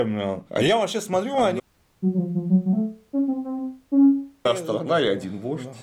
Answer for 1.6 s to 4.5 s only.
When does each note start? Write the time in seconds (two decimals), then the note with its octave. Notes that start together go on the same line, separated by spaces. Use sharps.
2.02 F#3
2.14 F#3
2.18 F3
2.35 F3
2.50 F#3
2.65 F#3
2.73 A3
3.13 C#4
3.28 C4
3.44 C4
3.92 C#4